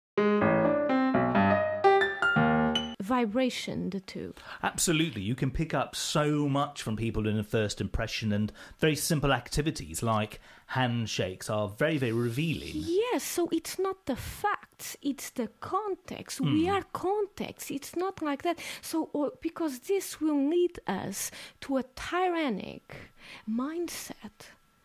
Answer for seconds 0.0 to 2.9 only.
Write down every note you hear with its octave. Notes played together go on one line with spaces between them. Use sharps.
G#3
A1
D4
C4
B1
G2
D#5
G4
A6
F6
D#2
F#7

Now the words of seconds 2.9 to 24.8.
vibration, the two. Absolutely. You can pick up so much from people in a first impression, and very simple activities like handshakes are very, very revealing. Yes, so it's not the facts, it's the context. We hmm. are context. It's not like that. So, or, because this will lead us to a tyrannic mindset.